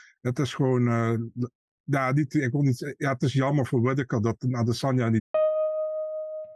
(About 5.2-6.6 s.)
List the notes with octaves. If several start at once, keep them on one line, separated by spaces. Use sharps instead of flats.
D#5